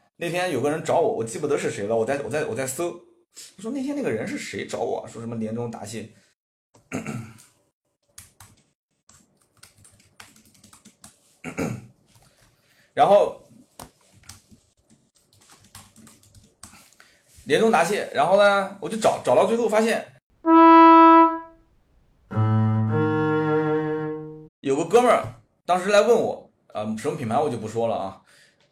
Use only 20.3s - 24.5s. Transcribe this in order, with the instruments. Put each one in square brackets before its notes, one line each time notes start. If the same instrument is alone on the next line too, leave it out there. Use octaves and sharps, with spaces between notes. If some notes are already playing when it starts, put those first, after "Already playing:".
[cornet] E4
[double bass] A2
D#3